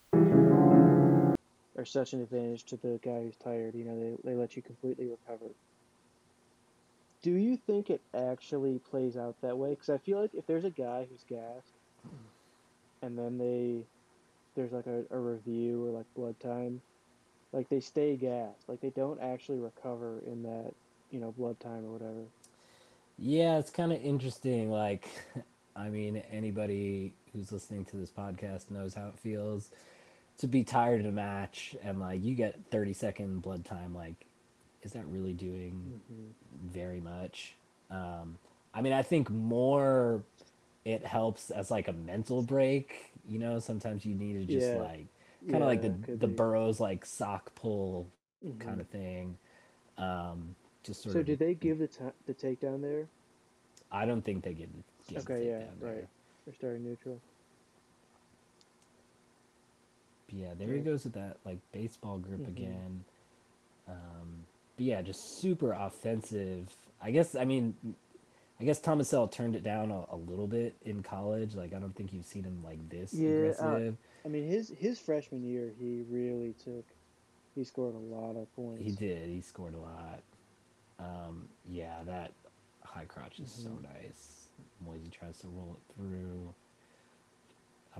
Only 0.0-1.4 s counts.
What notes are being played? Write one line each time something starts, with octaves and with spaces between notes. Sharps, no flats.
E3 G3
C#3 E3
D3 F3
C#3 E3